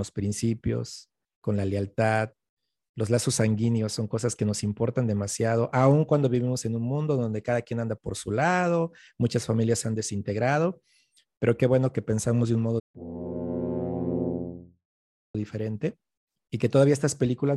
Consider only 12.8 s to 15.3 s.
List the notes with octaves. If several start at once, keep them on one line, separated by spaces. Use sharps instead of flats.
F2 B2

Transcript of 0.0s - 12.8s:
los principios, con la lealtad. Los lazos sanguíneos son cosas que nos importan demasiado, aun cuando vivimos en un mundo donde cada quien anda por su lado, muchas familias se han desintegrado, pero qué bueno que pensamos de un modo